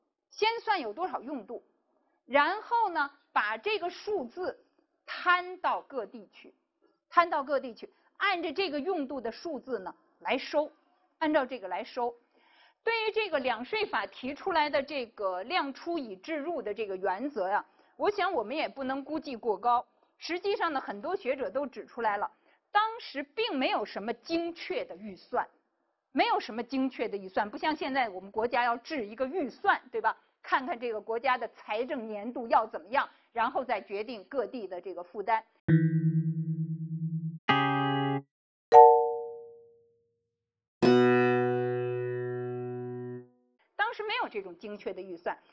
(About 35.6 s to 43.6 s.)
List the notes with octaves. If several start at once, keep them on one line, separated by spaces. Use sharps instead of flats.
D#3 E3
C#3 G4 G#4
A#4 D5 F#5 A5
B2 F#5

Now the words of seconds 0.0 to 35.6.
先算有多少用度，然后呢，把这个数字摊到各地去，摊到各地去，按着这个用度的数字呢来收，按照这个来收。对于这个两税法提出来的这个量出以制入的这个原则呀，我想我们也不能估计过高。实际上呢，很多学者都指出来了，当时并没有什么精确的预算，没有什么精确的预算，不像现在我们国家要制一个预算，对吧？看看这个国家的财政年度要怎么样，然后再决定各地的这个负担。